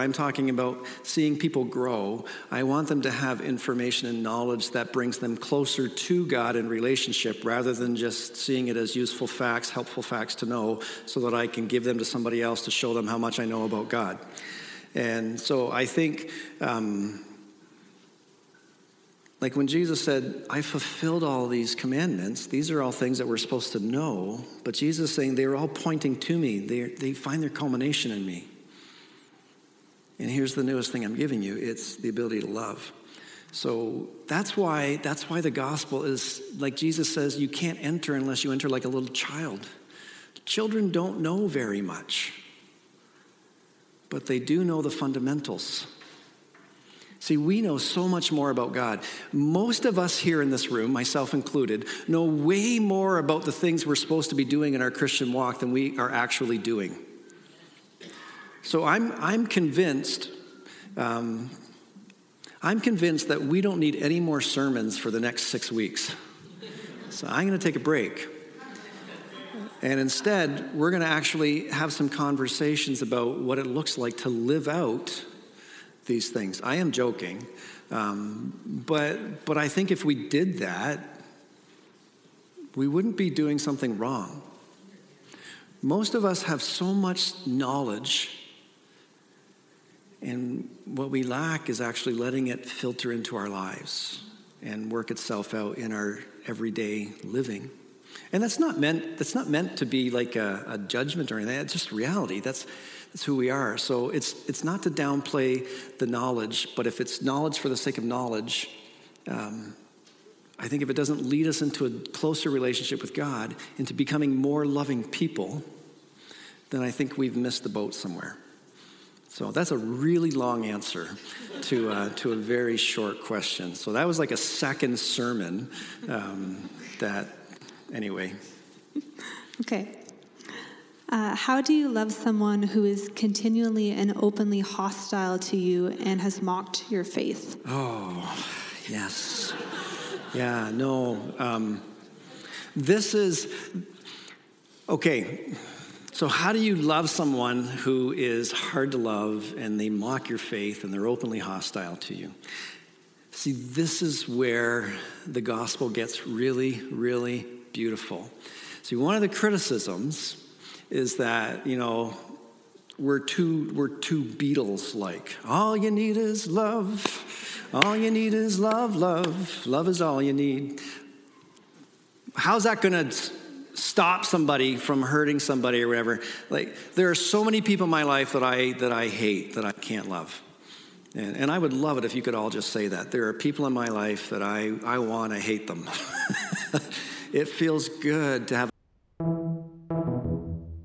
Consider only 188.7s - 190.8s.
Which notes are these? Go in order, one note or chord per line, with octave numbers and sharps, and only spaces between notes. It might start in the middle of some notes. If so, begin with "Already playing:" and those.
E3
E3
B2
E2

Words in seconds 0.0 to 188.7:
I'm talking about seeing people grow, I want them to have information and knowledge that brings them closer to God in relationship rather than just seeing it as useful facts, helpful facts to know, so that I can give them to somebody else to show them how much I know about God. And so I think um, like when Jesus said, I fulfilled all these commandments, these are all things that we're supposed to know, but Jesus is saying they're all pointing to me. They, they find their culmination in me. And here's the newest thing I'm giving you it's the ability to love. So that's why, that's why the gospel is, like Jesus says, you can't enter unless you enter like a little child. Children don't know very much, but they do know the fundamentals. See, we know so much more about God. Most of us here in this room, myself included, know way more about the things we're supposed to be doing in our Christian walk than we are actually doing. So I'm, I'm convinced. Um, I'm convinced that we don't need any more sermons for the next six weeks. So I'm going to take a break. And instead, we're going to actually have some conversations about what it looks like to live out these things. I am joking, um, but, but I think if we did that, we wouldn't be doing something wrong. Most of us have so much knowledge, and what we lack is actually letting it filter into our lives and work itself out in our everyday living. And that's not meant, that's not meant to be like a, a judgment or anything. It's just reality. That's, that's who we are. So it's, it's not to downplay the knowledge, but if it's knowledge for the sake of knowledge, um, I think if it doesn't lead us into a closer relationship with God, into becoming more loving people, then I think we've missed the boat somewhere. So that's a really long answer to, uh, to a very short question. So that was like a second sermon um, that anyway. Okay. Uh, how do you love someone who is continually and openly hostile to you and has mocked your faith? Oh, yes. Yeah, no. Um, this is, okay, so how do you love someone who is hard to love and they mock your faith and they're openly hostile to you? See, this is where the gospel gets really, really beautiful. See, one of the criticisms is that, you know, we're too, we're too Beatles like. All you need is love. All you need is love, love. Love is all you need. How's that going to stop somebody from hurting somebody or whatever? Like, there are so many people in my life that I, that I hate, that I can't love. And, and I would love it if you could all just say that. There are people in my life that I, I want to hate them. It feels good to have